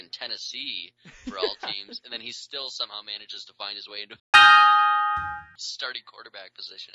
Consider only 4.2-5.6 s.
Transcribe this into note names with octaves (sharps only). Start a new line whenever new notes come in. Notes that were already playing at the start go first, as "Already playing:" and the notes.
G#5 D#6 F6 G6 A#6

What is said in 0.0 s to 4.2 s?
in Tennessee for all teams, and then he still somehow manages to find his way into a